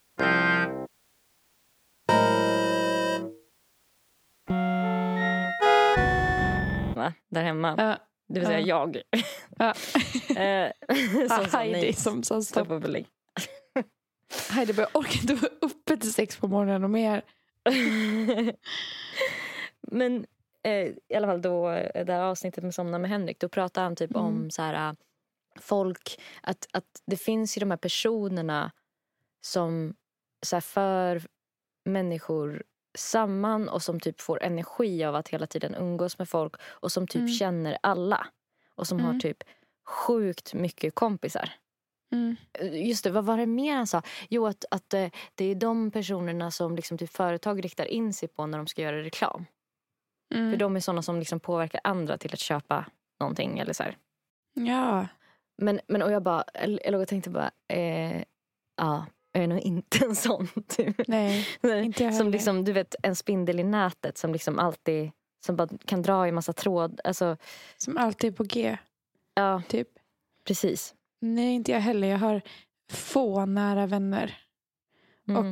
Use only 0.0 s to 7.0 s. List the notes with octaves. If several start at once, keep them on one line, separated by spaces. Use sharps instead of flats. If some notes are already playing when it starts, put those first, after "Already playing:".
C2 F3 C4 F4 G6
A2 F#3 G#3 A#4 C5 D#5 B5
F#3 F5
A4
F5 A#6
G#4 B4 F5
D#1 G#1 C#2 F#4 A6
F1 C2